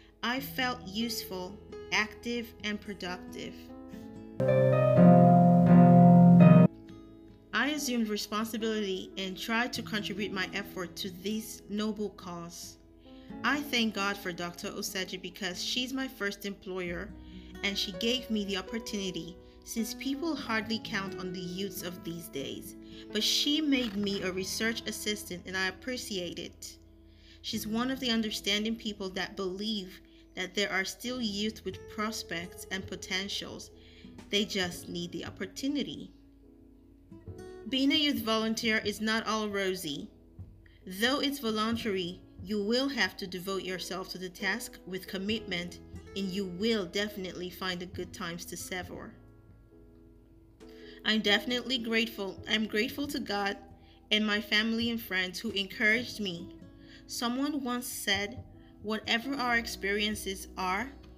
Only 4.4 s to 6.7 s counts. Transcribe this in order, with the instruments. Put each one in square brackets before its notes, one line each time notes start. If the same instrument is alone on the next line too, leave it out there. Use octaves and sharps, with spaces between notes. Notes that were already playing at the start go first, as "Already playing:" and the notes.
Already playing: [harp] C3 G3 C4
D5
D#5
C3 F3 B3
C3 F3 B3
D#3 G3 B3 D#5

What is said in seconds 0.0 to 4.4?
I felt useful, active, and productive.